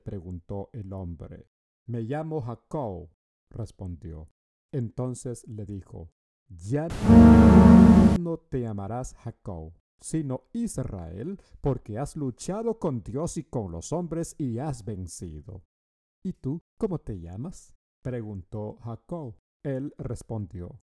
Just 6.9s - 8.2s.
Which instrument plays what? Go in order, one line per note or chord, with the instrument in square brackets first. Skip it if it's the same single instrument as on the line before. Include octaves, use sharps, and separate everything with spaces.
[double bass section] D#2 G#2 F#3 A3 A#3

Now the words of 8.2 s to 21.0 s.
no te llamarás Jacob, sino Israel, porque has luchado con Dios y con los hombres y has vencido. ¿Y tú cómo te llamas? preguntó Jacob. Él respondió,